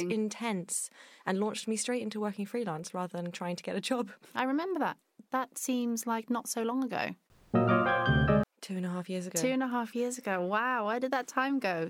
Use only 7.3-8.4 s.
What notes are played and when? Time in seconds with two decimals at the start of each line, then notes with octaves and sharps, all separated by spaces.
7.54 A#2 F#3 A#3 D#5 E6
7.68 F4 C#5 D#5 D6 F6
7.86 C5 G5 D6 G6 G#6
8.06 D2 C3 G6
8.28 G#3 D5 D#5 E6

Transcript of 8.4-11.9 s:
Two and a half years ago. Two and a half years ago. Wow, where did that time go?